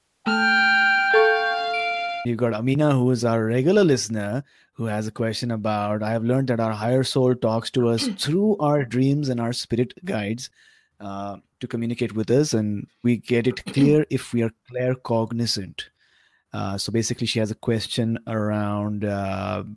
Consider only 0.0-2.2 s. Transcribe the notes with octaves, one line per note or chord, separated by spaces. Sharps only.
A3 G5 F6
A4 F5 C#6
D7